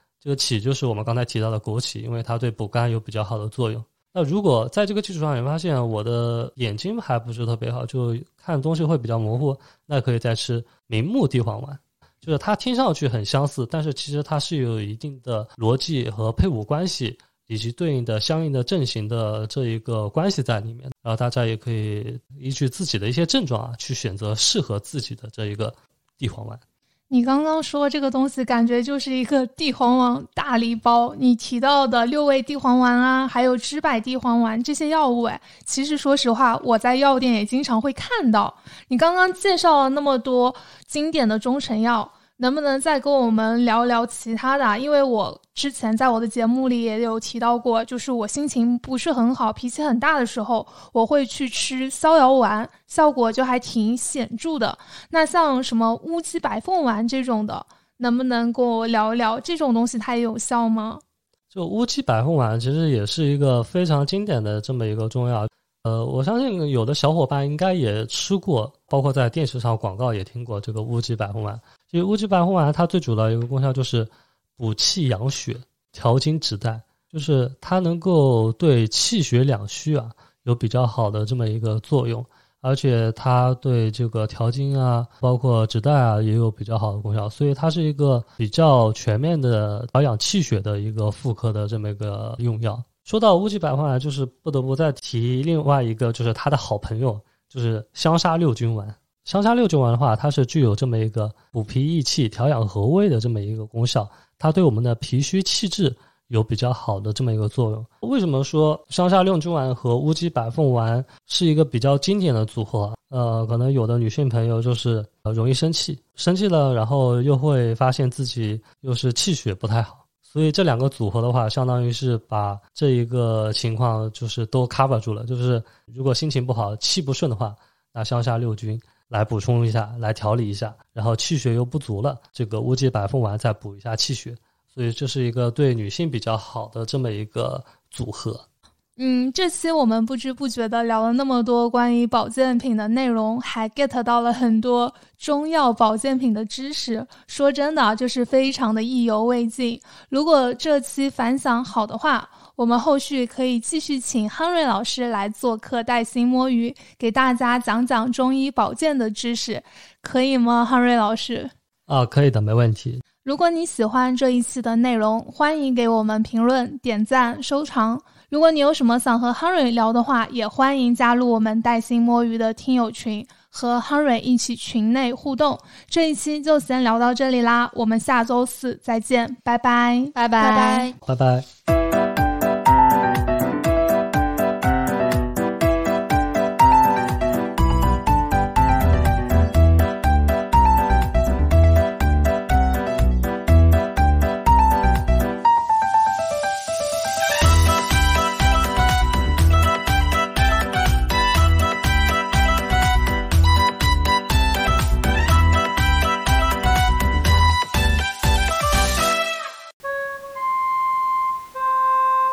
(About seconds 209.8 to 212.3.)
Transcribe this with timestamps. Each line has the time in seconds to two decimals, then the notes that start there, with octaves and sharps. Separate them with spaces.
209.84 C#5
210.36 C6
211.55 C5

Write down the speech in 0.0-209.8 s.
这个杞就是我们刚才提到的枸杞，因为它对补肝有比较好的作用。那如果在这个基础上，你发现我的眼睛还不是特别好，就看东西会比较模糊，那可以再吃明目地黄丸。就是它听上去很相似，但是其实它是有一定的逻辑和配伍关系。以及对应的相应的阵型的这一个关系在里面，然后大家也可以依据自己的一些症状啊，去选择适合自己的这一个地黄丸。你刚刚说这个东西，感觉就是一个地黄丸大礼包。你提到的六味地黄丸啊，还有知柏地黄丸这些药物，哎，其实说实话，我在药店也经常会看到。你刚刚介绍了那么多经典的中成药。能不能再跟我们聊聊其他的？因为我之前在我的节目里也有提到过，就是我心情不是很好、脾气很大的时候，我会去吃逍遥丸，效果就还挺显著的。那像什么乌鸡白凤丸这种的，能不能跟我聊一聊这种东西它也有效吗？就乌鸡白凤丸其实也是一个非常经典的这么一个中药。呃，我相信有的小伙伴应该也吃过，包括在电视上广告也听过这个乌鸡白凤丸。其实乌鸡白凤丸它最主要一个功效就是补气养血、调经止带，就是它能够对气血两虚啊有比较好的这么一个作用，而且它对这个调经啊，包括止带啊也有比较好的功效，所以它是一个比较全面的调养气血的一个妇科的这么一个用药。说到乌鸡白凤丸，就是不得不再提另外一个，就是他的好朋友，就是香砂六君丸。香砂六君丸的话，它是具有这么一个补脾益气、调养和胃的这么一个功效，它对我们的脾虚气滞有比较好的这么一个作用。为什么说香砂六君丸和乌鸡白凤丸是一个比较经典的组合？呃，可能有的女性朋友就是呃容易生气，生气了，然后又会发现自己又是气血不太好。所以这两个组合的话，相当于是把这一个情况就是都 cover 住了。就是如果心情不好、气不顺的话，那香砂六君来补充一下，来调理一下。然后气血又不足了，这个乌鸡白凤丸再补一下气血。所以这是一个对女性比较好的这么一个组合。嗯，这期我们不知不觉的聊了那么多关于保健品的内容，还 get 到了很多中药保健品的知识。说真的，就是非常的意犹未尽。如果这期反响好的话，我们后续可以继续请亨瑞老师来做客带薪摸鱼，给大家讲讲中医保健的知识，可以吗？亨瑞老师？啊，可以的，没问题。如果你喜欢这一期的内容，欢迎给我们评论、点赞、收藏。如果你有什么想和 Henry 聊的话，也欢迎加入我们带薪摸鱼的听友群，和 Henry 一起群内互动。这一期就先聊到这里啦，我们下周四再见，拜拜，拜拜，拜拜。